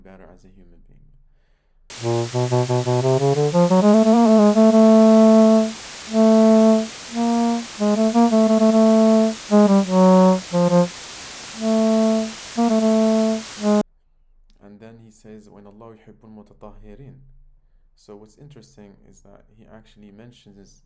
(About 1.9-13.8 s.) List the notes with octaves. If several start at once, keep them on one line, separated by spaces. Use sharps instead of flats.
A#2
B2
B2
B2
B2
C3
C#3
D3
F3
F#3
G#3
A3
A3
A#3
A3
G#3
A3
A3
A3
A#3
G#3
A3
A#3
A3
A3
A3
A3
G#3
G3
F#3
F3
F3
A3
A#3
A3
A3
G#3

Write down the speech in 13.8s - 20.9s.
And then he says, when Allah yuhibbul mutatahirin. So what's interesting is that he actually mentions